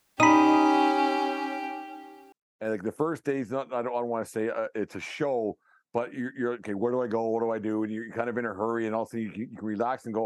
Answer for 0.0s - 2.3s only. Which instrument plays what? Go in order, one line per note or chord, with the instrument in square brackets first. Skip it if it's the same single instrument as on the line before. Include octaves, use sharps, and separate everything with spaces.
[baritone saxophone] C#4 [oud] D#4 [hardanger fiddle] G4 [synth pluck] B5 D#6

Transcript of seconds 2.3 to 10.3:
and like the first day's not i don't, don't want to say uh, it's a show but you're, you're, okay where do i go? What do i do? And you're kind of in a hurry and also you, you can relax and go